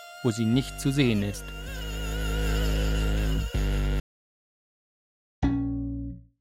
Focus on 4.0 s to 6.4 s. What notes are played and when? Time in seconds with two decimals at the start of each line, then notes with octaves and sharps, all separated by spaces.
5.42 A#1 C#4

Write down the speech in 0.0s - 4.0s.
wo sie nicht zu sehen ist.